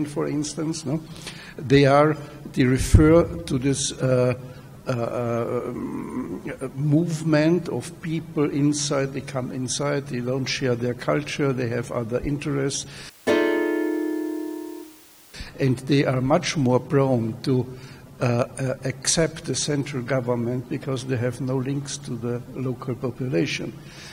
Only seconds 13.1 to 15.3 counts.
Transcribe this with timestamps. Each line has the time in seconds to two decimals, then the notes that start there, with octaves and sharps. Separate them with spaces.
13.27 D#4 F4 G#4 A4 D5 E5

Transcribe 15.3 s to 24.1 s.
and they are much more prone to uh, uh, accept the central government because they have no links to the local population.